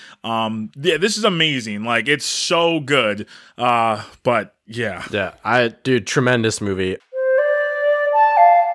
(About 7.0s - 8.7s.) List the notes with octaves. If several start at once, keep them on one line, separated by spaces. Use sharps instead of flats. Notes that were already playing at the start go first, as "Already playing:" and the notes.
C5
D5
A5
F5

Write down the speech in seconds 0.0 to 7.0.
um, yeah, this is amazing. Like it's so good. Uh, but yeah, Yeah, I dude, tremendous movie.